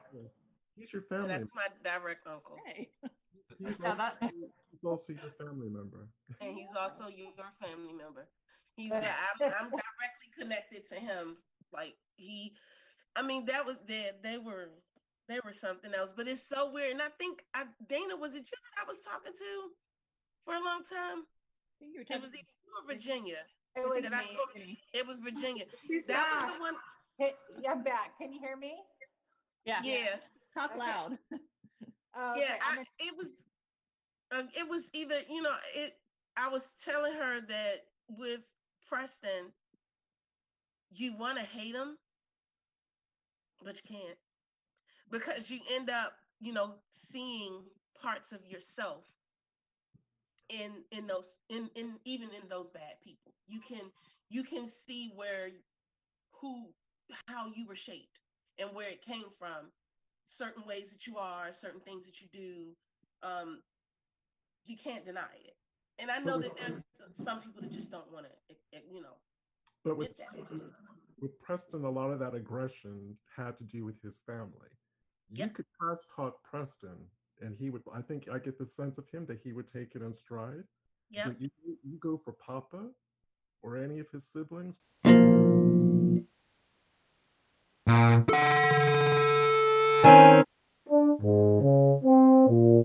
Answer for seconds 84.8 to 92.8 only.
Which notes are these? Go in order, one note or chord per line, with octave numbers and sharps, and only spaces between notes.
B1 A#2 F3 A#3
A#2
A4 F#5
D#3 C4 C#4 G#5
D4
G#2
C#3
C4
A#2